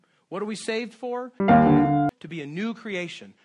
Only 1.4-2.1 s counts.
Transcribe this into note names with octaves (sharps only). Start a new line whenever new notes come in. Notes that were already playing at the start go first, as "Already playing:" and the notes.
Already playing: G3
D#2 F5
D3
D3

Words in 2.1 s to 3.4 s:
To be a new creation.